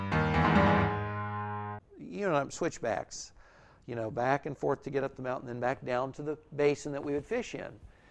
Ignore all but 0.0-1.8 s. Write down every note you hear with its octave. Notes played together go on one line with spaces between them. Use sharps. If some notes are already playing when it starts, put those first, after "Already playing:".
Already playing: G2
D#2 D#3
E2 E3
G#2 G#3
G2 G3
G#2 G#3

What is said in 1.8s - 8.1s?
you know, switchbacks, you know, back and forth to get up the mountain, then back down to the basin that we would fish in.